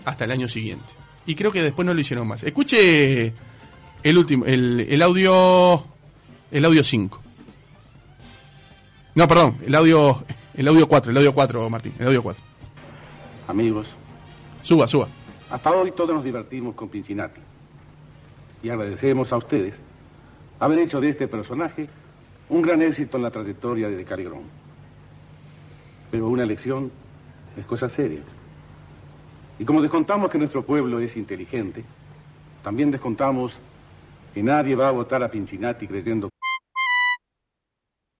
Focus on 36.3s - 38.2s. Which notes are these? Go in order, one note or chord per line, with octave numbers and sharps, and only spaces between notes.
C6
C6
B5